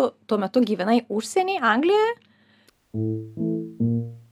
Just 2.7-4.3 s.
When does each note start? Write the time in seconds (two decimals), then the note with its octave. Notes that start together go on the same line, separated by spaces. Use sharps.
2.94 A2
3.37 E3 A3
3.80 A#2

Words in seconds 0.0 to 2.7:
tuo metu gyvenai užsienį, Anglijoje.